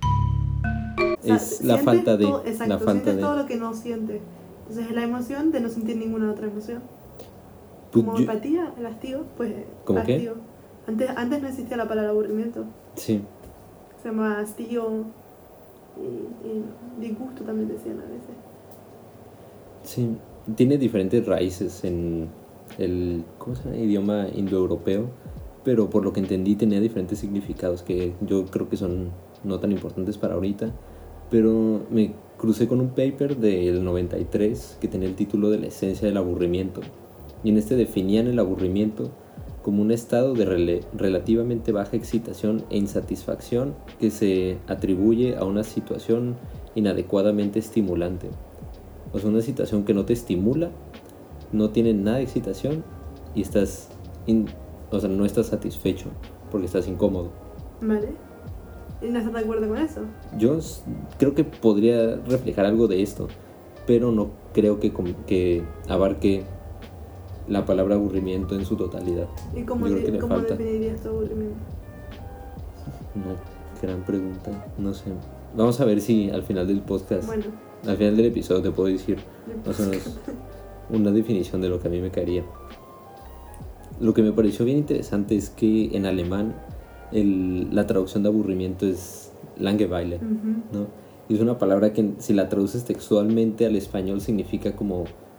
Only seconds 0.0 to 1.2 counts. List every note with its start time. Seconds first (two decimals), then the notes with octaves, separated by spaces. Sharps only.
0.02 C#2 G#2 B5
0.64 A3
0.98 F4 G4 D#5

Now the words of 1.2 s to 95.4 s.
es la falta de exacto, la falta de todo lo que no sientes. Entonces es la emoción de no sentir ninguna otra emoción. Como empatía, el hastío, pues ¿Cómo hastío. Antes, antes no existía la palabra aburrimiento. Sí. Se llama hastío y, disgusto también decían a veces. Sí, tiene diferentes raíces en el ¿cómo se llama? idioma indoeuropeo, pero por lo que entendí tenía diferentes significados que yo creo que son no tan importantes para ahorita, pero me crucé con un paper del 93 que tenía el título de la esencia del aburrimiento y en este definían el aburrimiento como un estado de relativamente baja excitación e insatisfacción que se atribuye a una situación inadecuadamente estimulante. O sea, una situación que no te estimula, no tiene nada de excitación y estás, o sea, no estás satisfecho porque estás incómodo. Vale. ¿Y no estás de acuerdo con eso? Yo creo que podría reflejar algo de esto, pero no creo que, que abarque la palabra aburrimiento en su totalidad. ¿Y cómo, definirías tu aburrimiento? Una gran pregunta, no sé. Vamos a ver si al final del podcast, bueno. al final del episodio te puedo decir más o menos una definición de lo que a mí me caería. Lo que me pareció bien interesante es que en alemán el, la traducción de aburrimiento es Langeweile, ¿no? Y es una palabra que si la traduces textualmente al español significa como